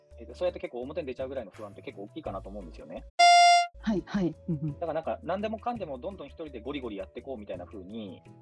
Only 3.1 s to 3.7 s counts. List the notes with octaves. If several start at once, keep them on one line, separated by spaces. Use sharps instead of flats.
F5